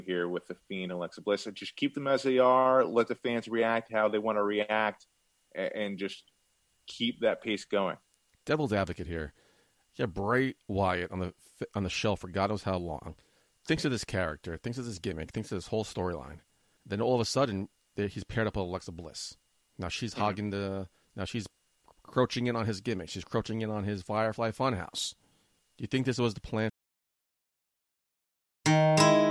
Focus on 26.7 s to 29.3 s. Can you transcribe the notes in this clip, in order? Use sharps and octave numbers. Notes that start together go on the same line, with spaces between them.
D#3
G#3 E4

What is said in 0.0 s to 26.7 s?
here with the Fiend and Alexa Bliss. Just keep them as they are. Let the fans react how they want to react, and, and just keep that pace going. Devil's advocate here. Yeah, Bray Wyatt on the on the shelf for God knows how long. Thinks of this character, thinks of this gimmick, thinks of this whole storyline. Then all of a sudden, he's paired up with Alexa Bliss. Now she's mm-hmm. hogging the. Now she's crouching in on his gimmick. She's crouching in on his Firefly Funhouse. Do you think this was the plan